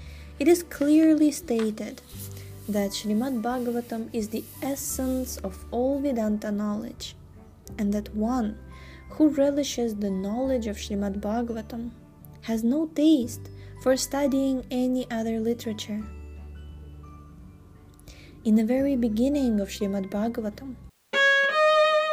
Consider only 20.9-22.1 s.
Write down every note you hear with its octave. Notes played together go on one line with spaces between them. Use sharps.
C#5
D#5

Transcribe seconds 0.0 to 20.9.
it is clearly stated that Srimad Bhagavatam is the essence of all Vedanta knowledge, and that one who relishes the knowledge of Srimad Bhagavatam has no taste for studying any other literature. In the very beginning of Srimad Bhagavatam,